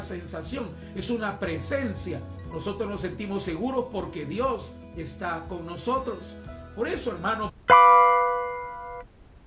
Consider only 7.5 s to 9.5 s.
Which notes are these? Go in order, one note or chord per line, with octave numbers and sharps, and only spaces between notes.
B4 F5 B5 D6